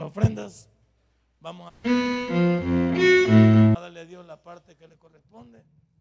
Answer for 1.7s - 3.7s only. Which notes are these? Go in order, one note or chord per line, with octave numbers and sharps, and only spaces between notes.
B3
F3
F2
F#4
A2